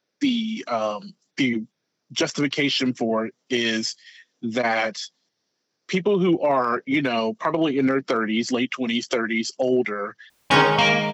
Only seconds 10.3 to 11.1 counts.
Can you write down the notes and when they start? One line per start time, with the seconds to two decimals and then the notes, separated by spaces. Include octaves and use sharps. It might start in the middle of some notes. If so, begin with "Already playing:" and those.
10.51 D#3 G#3 C#4 D#4 A#4 C#5
10.78 A#3